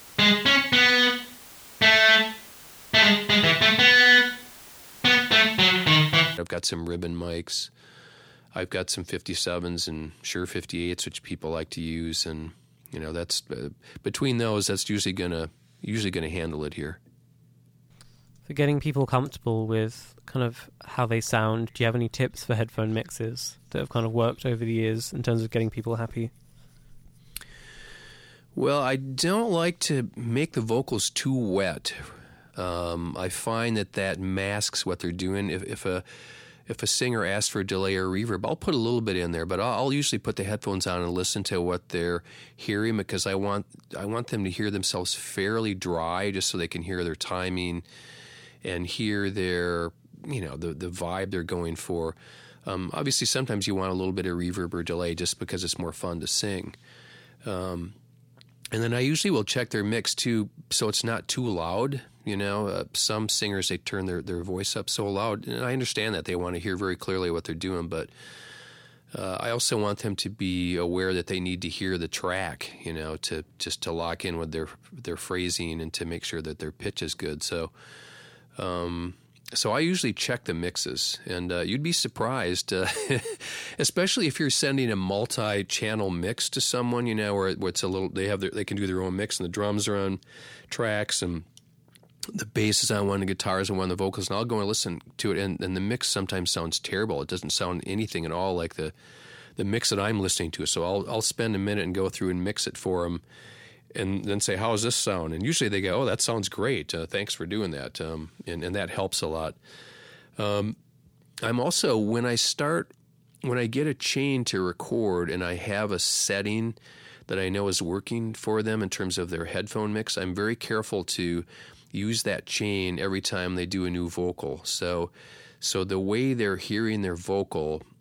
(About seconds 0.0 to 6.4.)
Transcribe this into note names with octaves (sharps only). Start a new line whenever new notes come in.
G#3
C#4
B3
A3
A3
G#3
G#3
E3
A3
B3
B3
A3
F#3
D#3
E3